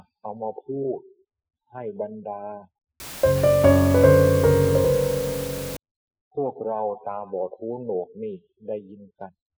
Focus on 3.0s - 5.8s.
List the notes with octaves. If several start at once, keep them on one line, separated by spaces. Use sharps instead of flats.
F#1 C5
D5
F#2 C#5
B4
D3 C5
F#1 A#4
C5
F#1 B4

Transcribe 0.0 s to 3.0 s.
เอามาพูดให้บรรดา